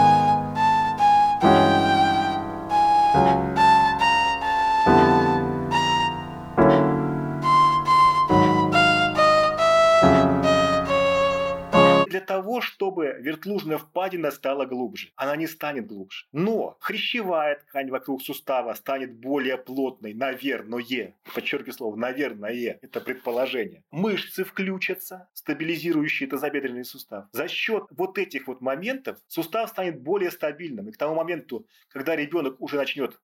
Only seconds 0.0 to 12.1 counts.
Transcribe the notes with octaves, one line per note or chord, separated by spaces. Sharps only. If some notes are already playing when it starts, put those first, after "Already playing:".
Already playing: G#2 D#3 G#3 B3 G#5
A5
G#5
G2 E3 G#3 C#4 F#4 G5
G#5
C#2 C#3 F#3
A5
A#5
A5
F2 D3 G3 B3 E4
A#5
D3 F#3 A#3 C#4 E4
C6
C6
G#2 D#3 F#3 B5
F5
D#5
E5
F2 C#3 F#3
D#5
C#5
C#3 F3 G#3 C#5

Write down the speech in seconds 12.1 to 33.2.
для того, чтобы вертлужная впадина стала глубже. Она не станет глубже. Но хрящевая ткань вокруг сустава станет более плотной, наверное. Подчеркиваю слово «наверное». Это предположение. Мышцы включатся, стабилизирующие тазобедренный сустав. За счет вот этих вот моментов сустав станет более стабильным. И к тому моменту, когда ребенок уже начнет